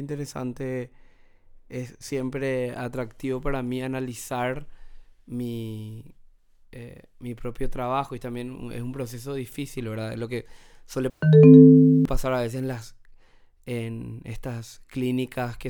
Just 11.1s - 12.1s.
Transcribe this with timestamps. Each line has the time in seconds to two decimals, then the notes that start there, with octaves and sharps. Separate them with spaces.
11.22 D#3
11.33 A4
11.43 C4
11.54 A4